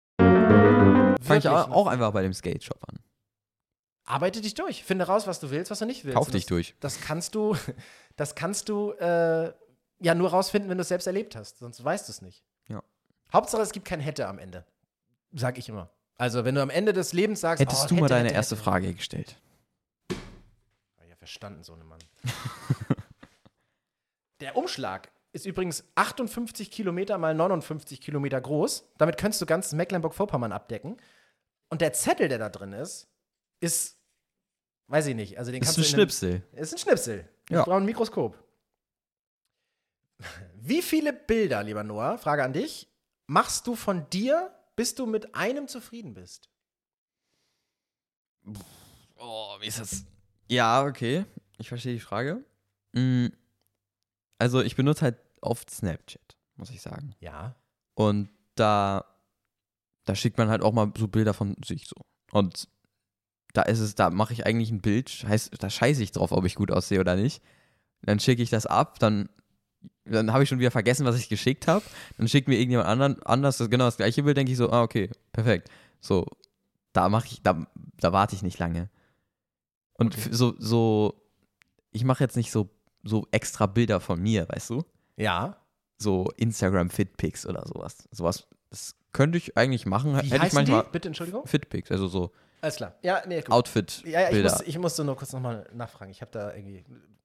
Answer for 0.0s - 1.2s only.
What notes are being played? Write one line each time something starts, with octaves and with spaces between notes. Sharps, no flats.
F#2 A#3
A3
G#2 A#3
B3
G2 B3
C4